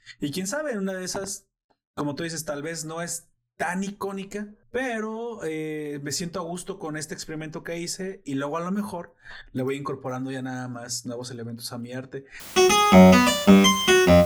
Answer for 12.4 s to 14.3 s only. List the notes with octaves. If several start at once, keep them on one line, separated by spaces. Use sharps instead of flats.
F#4
G#4
F#2
B3
D5
G2
C6
F#4
F2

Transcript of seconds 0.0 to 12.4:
Y quién sabe, una de esas, como tú dices, tal vez no es tan icónica, pero eh, me siento a gusto con este experimento que hice y luego a lo mejor le voy incorporando ya nada más nuevos elementos a mi arte.